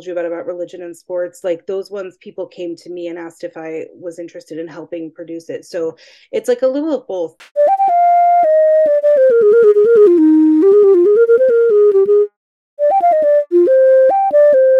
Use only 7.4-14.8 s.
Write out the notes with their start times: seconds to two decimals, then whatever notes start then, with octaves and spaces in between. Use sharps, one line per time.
7.57 D5
7.68 G5
7.78 G5
7.89 F5
8.44 D#5
8.87 D5
9.03 D5
9.17 C5
9.31 A#4
9.42 G#4
9.53 A#4
9.64 G#4
9.75 G#4
9.86 A#4
9.97 G#4
10.07 F4
10.18 D#4
10.62 G4
10.73 G#4
10.84 G4
10.94 F4
11.06 G#4
11.16 A#4
11.28 A#4
11.39 C5
11.50 A#4
11.71 G#4
11.93 G4
12.07 G#4
12.80 D5
12.91 G5
13.02 F5
13.13 D#5
13.23 D5
13.52 F4
13.67 C5
14.10 G5
14.32 D5
14.54 C5